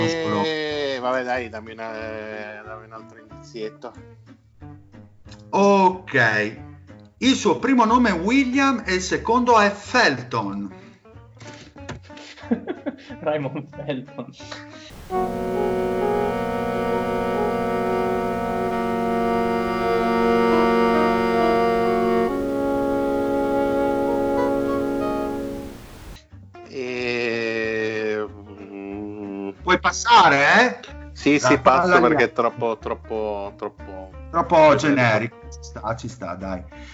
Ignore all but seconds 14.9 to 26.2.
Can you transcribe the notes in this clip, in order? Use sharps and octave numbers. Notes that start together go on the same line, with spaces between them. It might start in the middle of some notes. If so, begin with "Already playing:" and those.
B2 F#3 A#3 F#4
G#4
G#4
A#4
G#4
F#4
A#2 F#3 A#3
E4
D#4
E4
F#4
A#2 G#3 C#4
A#4
B4
C#5
D#5